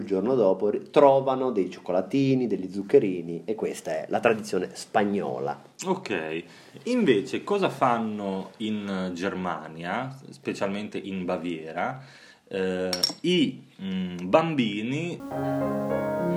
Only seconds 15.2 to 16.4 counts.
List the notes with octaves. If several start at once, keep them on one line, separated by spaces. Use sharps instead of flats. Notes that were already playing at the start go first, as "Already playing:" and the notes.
Already playing: C#4
C#3 D#5 G5
G#3 C5 D#5
D#4 A#4 C#5
F3